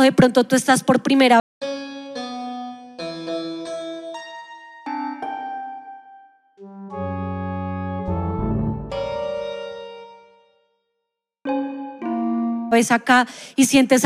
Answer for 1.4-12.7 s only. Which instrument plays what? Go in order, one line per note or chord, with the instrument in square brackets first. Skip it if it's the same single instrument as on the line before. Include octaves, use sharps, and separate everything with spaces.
[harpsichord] C#4
B3
E3
E3
E4
[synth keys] A#5
[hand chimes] C4 D4 G#5 [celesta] A5
[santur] G5
[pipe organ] G3
F#2 G#4 C#5
[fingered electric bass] F2 [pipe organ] E3 G3 A4
[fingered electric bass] G#1 D2 A2
[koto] G3 [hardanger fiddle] A#4 [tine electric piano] C#5
[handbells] C#4 C5 G#5
[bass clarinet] A#3 [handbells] E4 F4